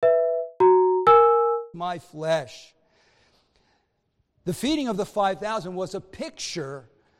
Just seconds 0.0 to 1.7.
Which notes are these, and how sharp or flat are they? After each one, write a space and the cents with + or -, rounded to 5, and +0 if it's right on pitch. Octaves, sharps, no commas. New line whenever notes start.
B4 +0 E5 +0
F#4 +0 A#5 -5
A#4 +0 G#5 +0 E6 +0